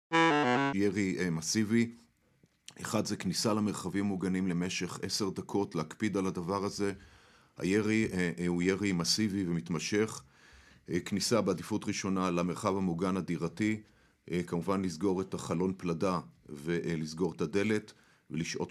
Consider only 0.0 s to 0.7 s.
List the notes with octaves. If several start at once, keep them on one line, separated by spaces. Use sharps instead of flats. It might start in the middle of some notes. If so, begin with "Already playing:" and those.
E3
D3
B2
C#3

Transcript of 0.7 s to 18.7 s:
ירי מסיבי. אחד זה כניסה למרחבים מוגנים למשך עשר דקות, להקפיד על הדבר הזה. הירי אה, אה, הוא ירי מסיבי ומתמשך. אה, כניסה בעדיפות ראשונה למרחב המוגן הדירתי, כמובן לסגור את החלון פלדה ולסגור את הדלת ולשהות